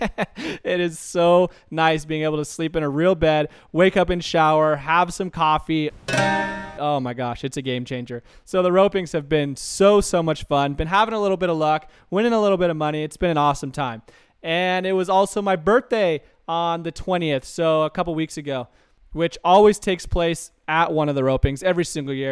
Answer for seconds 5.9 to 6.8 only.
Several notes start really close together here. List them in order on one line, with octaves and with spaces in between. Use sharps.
F#3 D#4 G3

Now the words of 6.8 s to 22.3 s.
Oh my gosh, it's a game changer. So the ropings have been so, so much fun. Been having a little bit of luck, winning a little bit of money. It's been an awesome time. And it was also my birthday on the 20th, so a couple weeks ago, which always takes place at one of the ropings every single year.